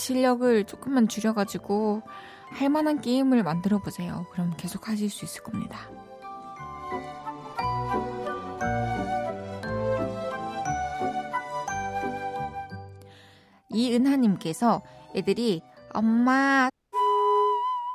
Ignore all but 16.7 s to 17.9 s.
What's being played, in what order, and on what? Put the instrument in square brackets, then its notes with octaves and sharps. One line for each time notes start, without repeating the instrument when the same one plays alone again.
[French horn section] G#4 [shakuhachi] B5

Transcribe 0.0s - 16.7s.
실력을 조금만 줄여가지고 할 만한 게임을 만들어 보세요. 그럼 계속 하실 수 있을 겁니다. 이은하님께서 애들이 엄마